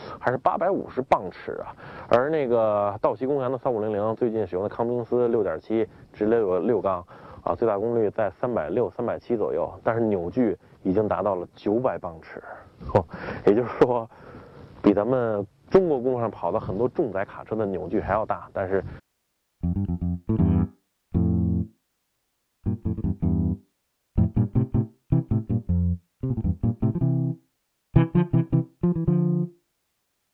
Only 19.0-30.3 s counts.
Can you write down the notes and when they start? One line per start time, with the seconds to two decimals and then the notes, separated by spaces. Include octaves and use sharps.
19.63 F2
19.76 G2
19.88 F2
20.01 F2
20.29 A2
20.39 E2 G2
21.14 F2 A2
22.66 G2 A#2
22.85 F2 A2
22.98 A2
23.04 E2 G2
23.22 E2 G2
24.18 F2 A2
24.36 G2 A#2
24.55 A2 C3
24.74 A2 C3
25.12 C3 E3
25.31 A2 C3
25.49 G2 A#2
25.69 F2
26.23 C3
26.30 A#2
26.37 A2
26.44 E2 G2
26.63 G2 A#2
26.82 A2 C3
26.95 F3
27.01 C3 E3
27.96 C3 E3
28.15 D3 F3
28.33 C3 E3
28.52 C3 E3
28.83 F3
28.96 E3
29.07 D3 F3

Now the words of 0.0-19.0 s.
还是八百五十磅尺啊，而那个道奇公园的3500最近使用的康宾斯6.7直六六缸，啊，最大功率在三百六、三百七左右，但是扭矩已经达到了九百磅尺，哦也就是说，比咱们。中国公路上跑的很多重载卡车的扭矩还要大，但是